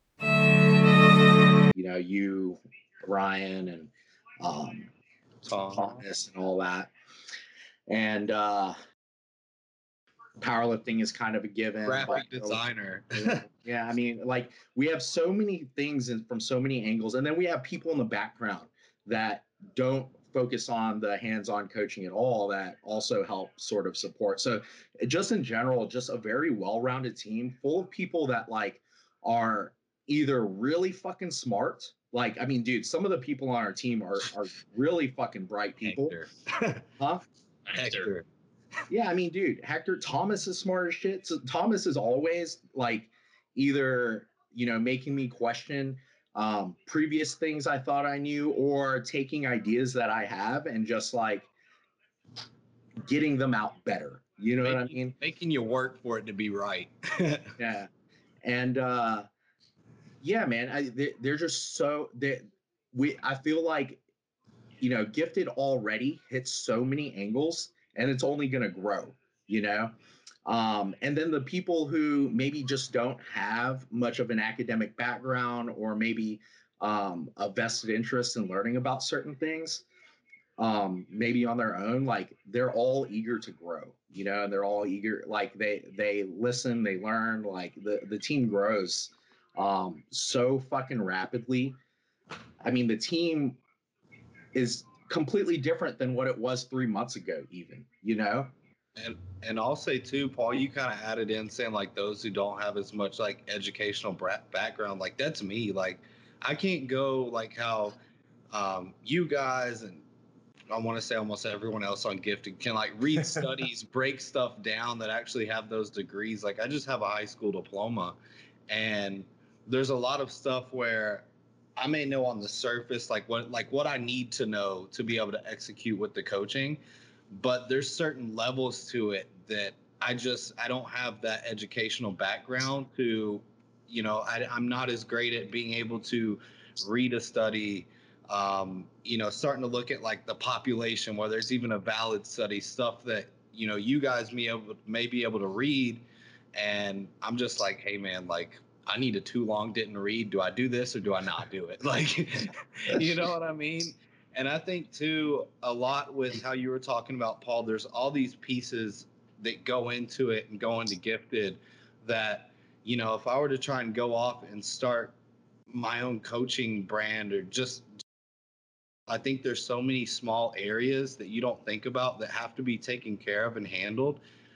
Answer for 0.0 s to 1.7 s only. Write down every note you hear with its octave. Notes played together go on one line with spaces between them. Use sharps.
D3 F#3 A3 E5
D#5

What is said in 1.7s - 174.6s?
You know you ryan and um Tom. Thomas and all that. And uh powerlifting is kind of a given. graphic but- designer yeah, I mean, like we have so many things in, from so many angles, and then we have people in the background that don't focus on the hands-on coaching at all that also help sort of support. So, just in general, just a very well-rounded team full of people that like are either really fucking smart. Like, I mean, dude, some of the people on our team are are really fucking bright people, Hector. huh? Hector. Yeah, I mean, dude, Hector Thomas is smart as shit. So Thomas is always like either you know making me question um, previous things I thought I knew, or taking ideas that I have and just like getting them out better. You know what I mean? making you work for it to be right Yeah, and uh, yeah, man, I, they, they're just so that we. I feel like you know, gifted already hits so many angles, and it's only going to grow. You know, um, and then the people who maybe just don't have much of an academic background, or maybe um, a vested interest in learning about certain things, um, maybe on their own, like they're all eager to grow. You know, and they're all eager. Like they they listen, they learn. Like the the team grows um, so fucking rapidly. I mean, the team is completely different than what it was three months ago, even, you know? And and I'll say too, Paul, you kind of added in saying like those who don't have as much like educational background, like that's me. Like I can't go like how um, you guys and I want to say almost everyone else on Gifted can like read studies, break stuff down that actually have those degrees. Like I just have a high school diploma, and there's a lot of stuff where I may know on the surface like what like what I need to know to be able to execute with the coaching but there's certain levels to it that I just I don't have that educational background to, you know, I, I'm not as great at being able to read a study, um, you know, starting to look at like the population where there's even a valid study stuff that you know, you guys may able may be able to read, and I'm just like, hey man, like I need a too long didn't read. Do I do this or do I not do it? Like, you know what I mean? And I think too a lot with how you were talking about Paul. There's all these pieces that go into it and go into gifted that you know if I were to try and go off and start my own coaching brand or just I think there's so many small areas that you don't think about that have to be taken care of and handled